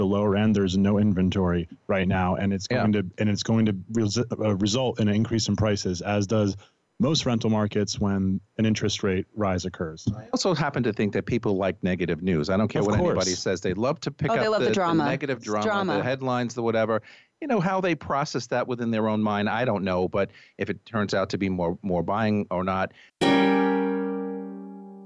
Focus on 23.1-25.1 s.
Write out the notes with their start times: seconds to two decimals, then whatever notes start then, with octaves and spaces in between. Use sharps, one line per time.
23.21 G3 C#4 G4 A#4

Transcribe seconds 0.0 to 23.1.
to lower end. There's no inventory right now, and it's going yeah. to and it's going to res- uh, result in an increase in prices, as does most rental markets when an interest rate rise occurs. I also happen to think that people like negative news. I don't care of what course. anybody says. They love to pick oh, up the, the, drama. the negative drama, drama, the headlines, the whatever. You know how they process that within their own mind. I don't know, but if it turns out to be more more buying or not,